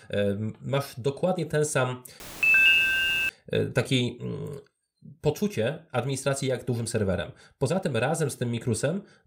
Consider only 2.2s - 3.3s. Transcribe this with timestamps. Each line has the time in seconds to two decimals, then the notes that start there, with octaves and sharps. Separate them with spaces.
2.43 E7
2.54 G6
2.66 F7